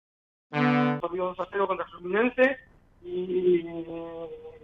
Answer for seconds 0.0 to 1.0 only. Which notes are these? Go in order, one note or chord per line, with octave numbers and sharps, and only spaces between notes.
D3 B3